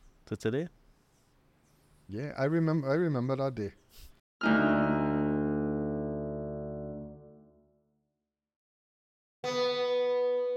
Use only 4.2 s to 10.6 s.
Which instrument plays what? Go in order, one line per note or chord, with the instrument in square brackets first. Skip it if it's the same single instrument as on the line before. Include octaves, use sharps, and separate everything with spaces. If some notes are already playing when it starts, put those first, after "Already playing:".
[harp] D2 D#4 F6
[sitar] B3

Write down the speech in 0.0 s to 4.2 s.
to today Yeah, I remember. I remember that day,